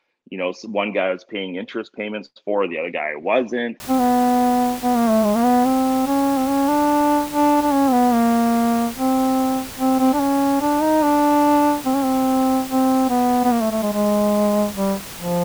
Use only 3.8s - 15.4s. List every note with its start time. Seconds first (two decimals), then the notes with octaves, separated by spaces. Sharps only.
3.89 C4
3.99 B3
4.82 B3
4.96 A#3
5.09 A3
5.23 G#3
5.35 A#3
5.44 B3
5.65 C4
6.07 C#4
6.37 C4
6.47 C#4
6.68 D4
7.30 D4
7.62 D4
7.72 C#4
7.88 C4
7.92 B3
8.13 A#3
8.96 C4
9.79 C4
9.99 C4
10.13 D4
10.20 C#4
10.61 D4
10.82 D#4
11.03 D4
11.85 C4
11.94 C#4
12.03 C4
12.68 C4
13.09 B3
13.44 B3
13.51 A#3
13.61 A3
13.72 A3
13.82 G#3
13.93 G#3
14.75 G3
15.16 F3